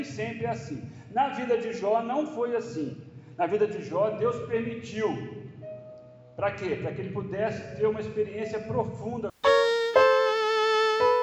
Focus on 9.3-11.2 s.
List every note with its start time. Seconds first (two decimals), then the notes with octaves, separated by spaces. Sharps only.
9.44 A#4 C#5
9.96 A4 C5
11.00 B4